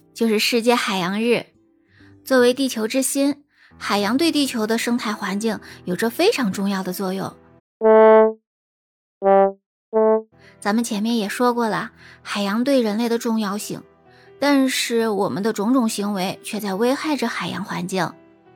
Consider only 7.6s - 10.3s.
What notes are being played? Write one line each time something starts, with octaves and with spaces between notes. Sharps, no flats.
A3
G3
A3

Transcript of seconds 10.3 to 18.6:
咱们前面也说过了，海洋对人类的重要性，但是我们的种种行为却在危害着海洋环境。